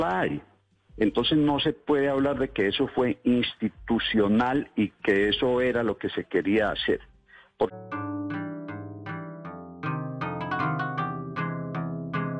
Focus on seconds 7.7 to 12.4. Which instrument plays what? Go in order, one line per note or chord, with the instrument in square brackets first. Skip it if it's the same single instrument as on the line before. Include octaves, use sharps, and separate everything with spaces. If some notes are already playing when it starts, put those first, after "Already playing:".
Already playing: [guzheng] A2 F#3
G#2 D4
E3 G3
G#2
E3 G3
F2
C3 D#3
F2 D#4
E4
F#4
C3 D#3 F4
F#4
E2 G4
C3 E3 G#3
E2
C3 E3 G#3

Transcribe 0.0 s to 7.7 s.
la hay. Entonces no se puede hablar de que eso fue institucional y que eso era lo que se quería hacer. Por